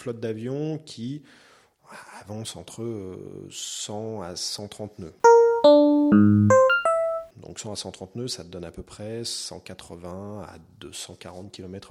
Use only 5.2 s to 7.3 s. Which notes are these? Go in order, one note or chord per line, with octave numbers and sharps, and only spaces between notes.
A#4
D4
G#2
C5
F6
E5